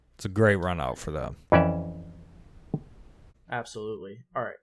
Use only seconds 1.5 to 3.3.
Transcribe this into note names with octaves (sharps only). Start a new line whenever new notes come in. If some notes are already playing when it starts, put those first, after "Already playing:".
F2 E3 C#4 D5 E5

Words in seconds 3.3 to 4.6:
Absolutely. All right.